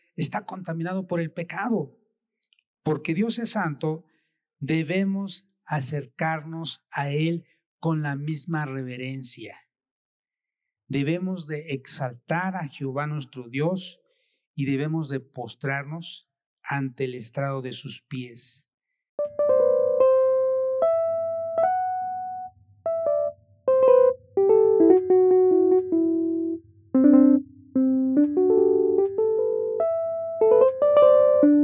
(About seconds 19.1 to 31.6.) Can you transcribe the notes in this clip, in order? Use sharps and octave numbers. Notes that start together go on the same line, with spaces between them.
D5
D5
C5
B4
C5
E5
E5
F#5
E5
D5
C5
C5
B4
G4
A4
E4
F#4
F#4
F#4
E4
F#4
E4
C4
D4
C4
C4
D4
F#4
A4
G4
G4
A4
B4
E5
A4
B4
C5
D5
D5
C5
D4